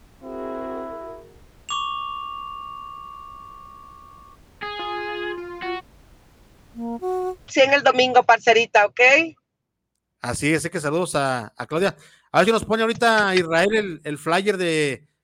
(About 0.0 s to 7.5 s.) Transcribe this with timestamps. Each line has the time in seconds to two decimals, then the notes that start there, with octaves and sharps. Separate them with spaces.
0.22 C4 E4 F#4 G#4 A#4
1.69 C#6 D6 F7
4.63 G#4
4.79 F4
5.38 F4
5.62 F#4
6.75 A#3
7.01 F#4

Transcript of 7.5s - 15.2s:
100 el domingo, parcerita, ¿ok? Así es, así que saludos a, a Claudia. A ver si nos pone ahorita Israel el, el flyer de,